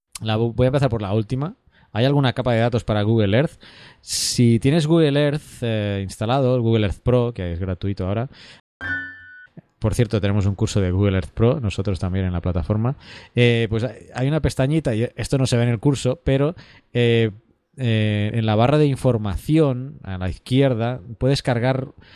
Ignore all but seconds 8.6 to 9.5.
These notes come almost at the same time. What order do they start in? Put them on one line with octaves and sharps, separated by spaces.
G6 A6 F#6